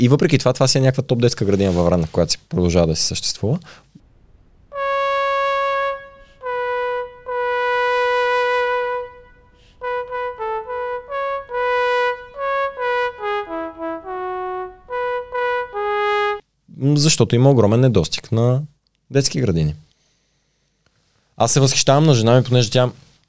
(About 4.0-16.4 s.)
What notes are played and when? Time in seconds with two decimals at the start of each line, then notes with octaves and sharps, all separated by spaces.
4.75 C#5
6.44 B4
7.29 B4
9.82 B4
10.11 B4
10.39 A4
10.68 B4
11.10 C#5
11.52 B4
12.37 C#5
12.78 B4
13.21 G#4
13.49 E4
13.78 E4
14.06 F#4
14.90 B4
15.33 B4
15.75 G#4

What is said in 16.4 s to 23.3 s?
защото има огромен недостиг на детски градини. Аз се възхищавам на жена ми, понеже тя